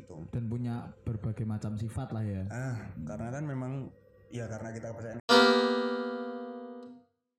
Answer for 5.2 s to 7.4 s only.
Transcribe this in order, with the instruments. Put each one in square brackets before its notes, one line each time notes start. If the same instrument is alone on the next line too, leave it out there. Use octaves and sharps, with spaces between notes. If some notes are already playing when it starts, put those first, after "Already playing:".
[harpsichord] A#3 B3 G4 A#4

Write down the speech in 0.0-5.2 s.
itu. dan punya berbagai macam sifat lah ya Ah, karena kan memang ya karena kita kepercayaan